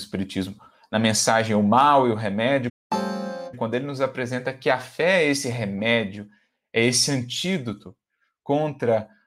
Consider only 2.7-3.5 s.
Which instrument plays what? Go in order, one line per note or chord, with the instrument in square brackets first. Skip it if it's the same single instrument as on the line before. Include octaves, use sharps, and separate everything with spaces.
[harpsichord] F3 C4 C#4 [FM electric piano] G3 A3 [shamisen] A5